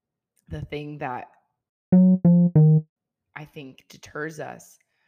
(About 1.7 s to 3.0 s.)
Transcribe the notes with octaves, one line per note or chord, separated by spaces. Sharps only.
F#3
F3
D#3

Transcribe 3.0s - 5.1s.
I think deters us